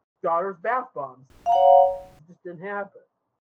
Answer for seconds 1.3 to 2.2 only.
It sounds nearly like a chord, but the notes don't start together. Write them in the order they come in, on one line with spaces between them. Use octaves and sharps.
F5 A#5 F#5 C#5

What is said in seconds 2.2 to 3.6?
It just didn't happen.